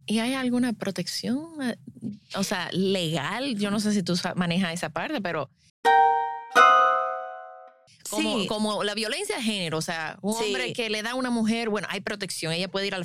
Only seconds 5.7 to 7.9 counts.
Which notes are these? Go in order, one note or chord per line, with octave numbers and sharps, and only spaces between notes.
A#4 G5
C5 E5 F#5 D#6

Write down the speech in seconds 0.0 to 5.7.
¿Y hay alguna protección, o sea, legal? Yo no sé si tú manejas esa parte, pero